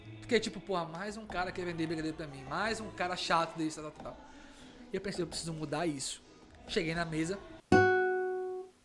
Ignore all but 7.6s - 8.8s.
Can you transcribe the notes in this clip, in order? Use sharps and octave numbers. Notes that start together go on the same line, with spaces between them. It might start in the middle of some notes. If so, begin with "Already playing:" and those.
F#4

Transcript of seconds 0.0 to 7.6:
Porque, tipo, porra, mais um cara que quer vender brigadeiro pra mim, mais um cara chato desse, tal, tal, tal. E eu pensei, eu preciso mudar isso. Cheguei na mesa,